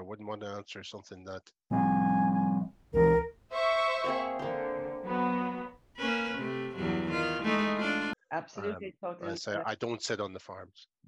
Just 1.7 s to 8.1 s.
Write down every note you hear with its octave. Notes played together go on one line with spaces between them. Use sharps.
F3 G3 C4 G#5
C#2 E3 A#4
C5 E5 C#6
A#3 C4 G#4
D3 A#3 C5
F#3 B3
A#3 C#4 B4
C3 A3
E2 G2 F#3
D#3 F4
G#3 A3 D#4
D4 F4